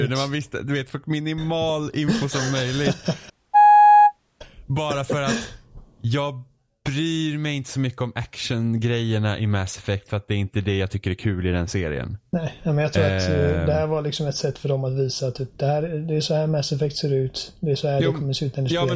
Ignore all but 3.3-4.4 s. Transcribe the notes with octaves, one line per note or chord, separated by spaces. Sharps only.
G#5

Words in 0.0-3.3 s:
ut. När man visste, du vet, för minimal info som möjligt.